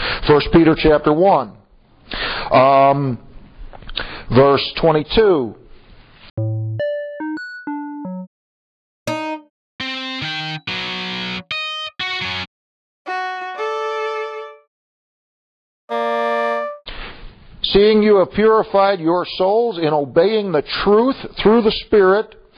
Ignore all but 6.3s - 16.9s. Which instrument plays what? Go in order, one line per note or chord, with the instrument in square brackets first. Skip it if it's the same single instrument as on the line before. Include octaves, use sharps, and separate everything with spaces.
[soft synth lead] A2
D5
D#4
F#6
D4
F#3
[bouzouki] D#4
[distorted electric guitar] C4
D#3 G5
F#3 B3
D#5
F#4
F#3 C#4
[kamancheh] F#4
A4 D5
[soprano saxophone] A#3 [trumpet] D5